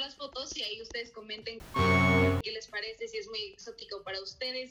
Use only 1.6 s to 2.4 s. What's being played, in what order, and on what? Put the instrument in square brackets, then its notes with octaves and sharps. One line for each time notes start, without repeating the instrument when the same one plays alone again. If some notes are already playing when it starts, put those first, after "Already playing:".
[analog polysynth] F#2 C3 [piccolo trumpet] C#6